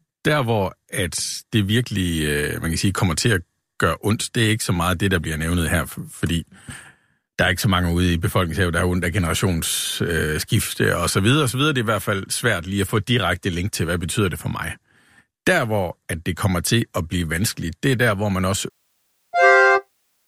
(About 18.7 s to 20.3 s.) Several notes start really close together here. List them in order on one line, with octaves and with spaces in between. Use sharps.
F5 C5 G4